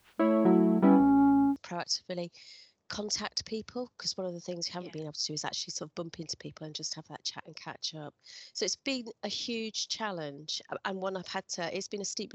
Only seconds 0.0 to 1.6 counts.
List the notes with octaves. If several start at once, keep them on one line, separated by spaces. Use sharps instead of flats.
A3 E4 C#5
F#3 E4
G3 B3 C#4 E4
A1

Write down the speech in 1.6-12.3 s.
proactively contact people because one of the things we haven't yeah. been able to do is actually sort of bump into people and just have that chat and catch up. So it's been a huge challenge and one I've had to, it's been a steep